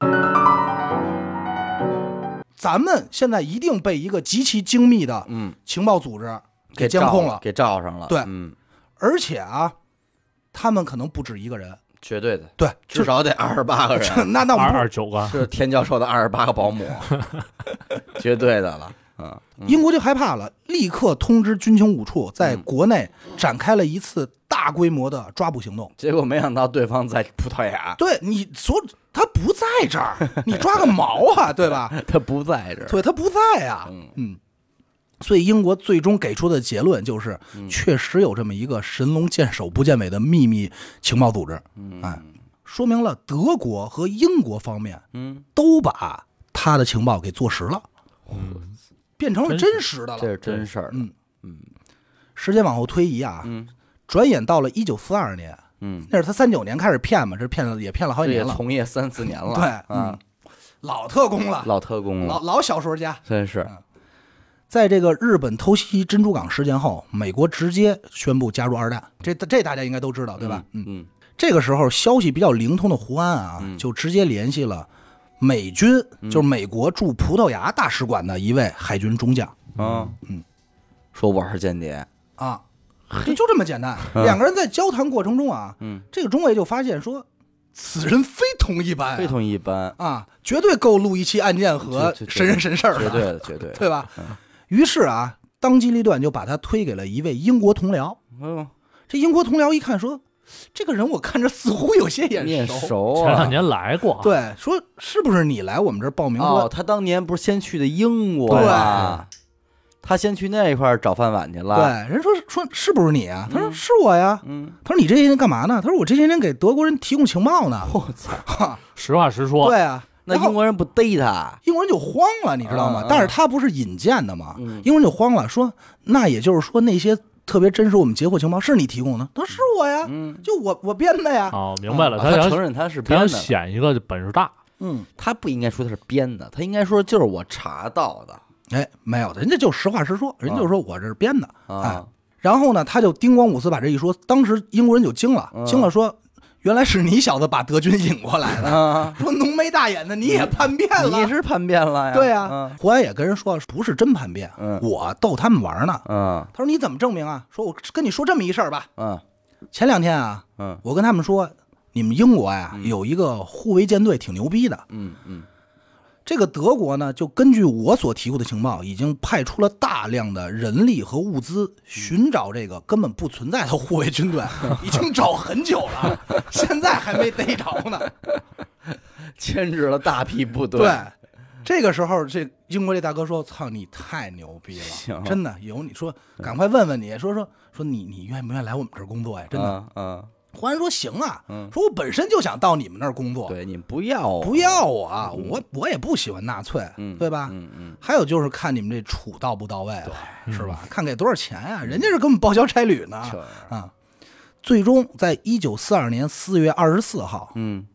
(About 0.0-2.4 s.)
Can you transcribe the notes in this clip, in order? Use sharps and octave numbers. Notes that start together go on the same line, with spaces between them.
D3 F#3 C#4 E6
F#6
E6
D6
B5
A#5
G5
F#5
F#2 E3 B3 G5
A#5
F#5
F#5
F#5
D3 F#3 B3 D4 G5
G5